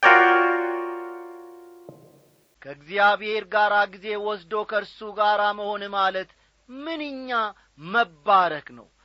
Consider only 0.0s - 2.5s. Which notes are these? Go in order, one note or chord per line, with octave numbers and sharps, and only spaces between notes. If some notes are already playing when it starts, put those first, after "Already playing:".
F4 F#4 A#4 C#5 D5 G5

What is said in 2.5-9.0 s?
ከእግዚአብሔር ጋር ጊዜ ወስዶ ከእርሱ ጋር መሆን ማለት ምንኛ መባረክ ነው።